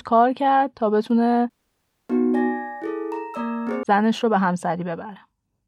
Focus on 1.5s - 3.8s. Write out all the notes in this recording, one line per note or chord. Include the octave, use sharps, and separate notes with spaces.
B3 D#4 F#4
D5 G#5 A#6
E4 G#4 A4
A#5
A#3 D5 A#5 E6
C4 G#4 C5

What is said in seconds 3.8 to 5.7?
زنش رو به همسری ببره